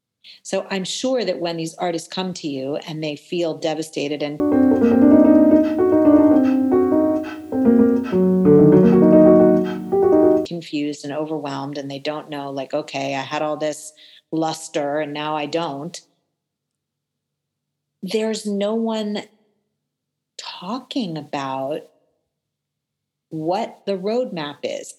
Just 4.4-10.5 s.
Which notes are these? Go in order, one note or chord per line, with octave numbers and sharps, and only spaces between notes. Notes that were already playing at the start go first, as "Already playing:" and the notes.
Already playing: D4 F#4
C4
C4
A#3
C4
D4
D#4
D#4
D#4
F#4
D#4
D4
D#4
D4
C4
F#4
D#4
C4
A#3
A#3
F#3
D3
D#3
F#3
A#3
F#4
D#4
D#4
F#4
F#4
G4
F#4
D#4
F#4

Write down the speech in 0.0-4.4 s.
So I'm sure that when these artists come to you and they feel devastated and